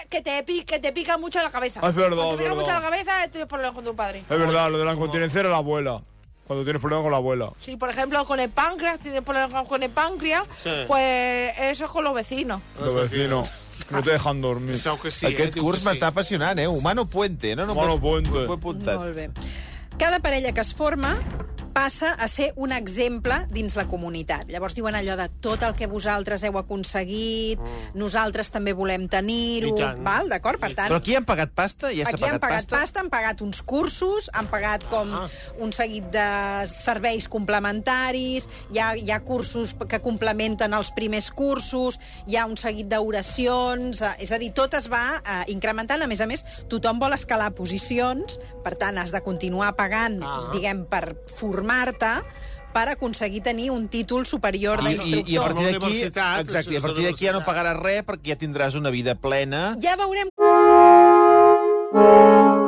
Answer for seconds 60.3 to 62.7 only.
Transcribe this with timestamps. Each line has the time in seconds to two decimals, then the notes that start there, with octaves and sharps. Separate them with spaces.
60.40 F4 G#4
61.94 G#3 C#4 A4